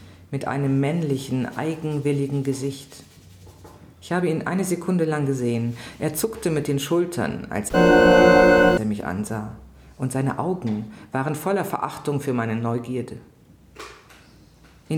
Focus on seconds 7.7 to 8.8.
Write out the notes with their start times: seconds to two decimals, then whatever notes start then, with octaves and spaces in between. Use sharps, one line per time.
7.74 F3 F#3 A#3 D4 C5 F#5 F#6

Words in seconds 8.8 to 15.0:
er mich ansah, und seine Augen waren voller Verachtung für meine Neugierde. In